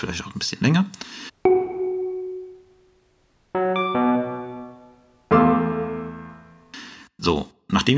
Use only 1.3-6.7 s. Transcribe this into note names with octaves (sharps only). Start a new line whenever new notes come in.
F#4
F#3
D6
B2
E2 A3 F5 C6 D6 E6